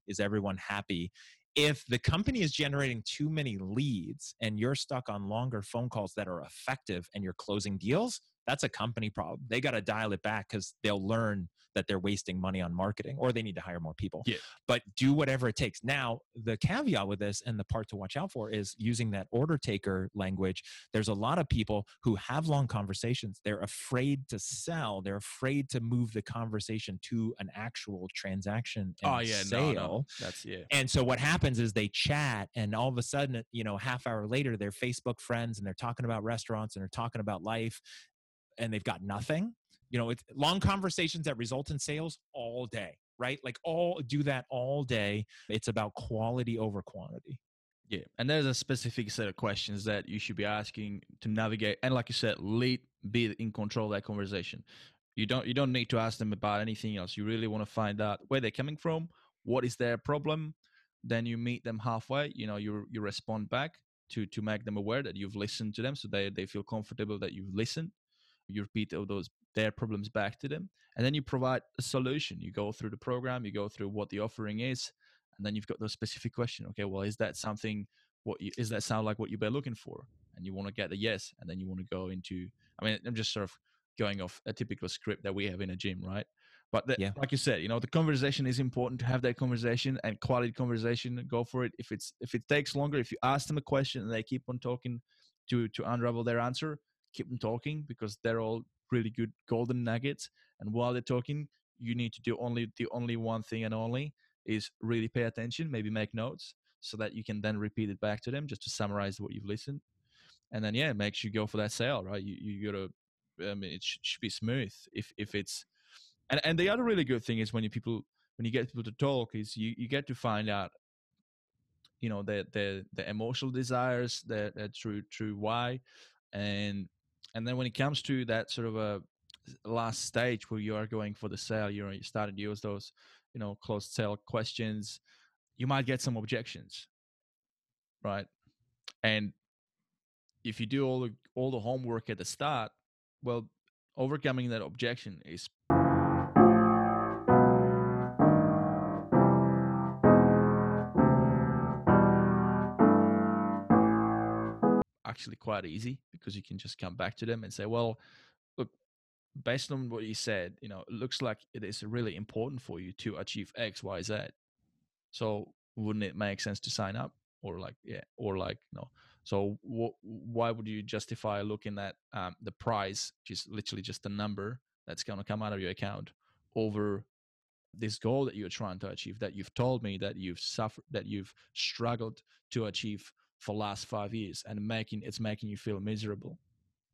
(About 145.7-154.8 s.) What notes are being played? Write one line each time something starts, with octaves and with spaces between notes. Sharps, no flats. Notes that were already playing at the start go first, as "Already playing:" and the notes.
Already playing: F#1 F2 C#3 E3
A1 A2 F3
C#2 B2 F#3 B3
A1 G2 D#3
F2 C3 E3 G3
E2 B2 G#3 C4 D#4
E1 D2 C3
E2 B2 G3
G2 E3 A3
A1 A2 E3
E3 G#3 B3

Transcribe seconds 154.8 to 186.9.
actually quite easy because you can just come back to them and say well look based on what you said you know it looks like it is really important for you to achieve x y z. So wouldn't it make sense to sign up? Or like yeah or like no. So wh- why would you justify looking at um, the price is literally just a number that's going to come out of your account over this goal that you're trying to achieve that you've told me that you've suffered that you've struggled to achieve for last five years and making it's making you feel miserable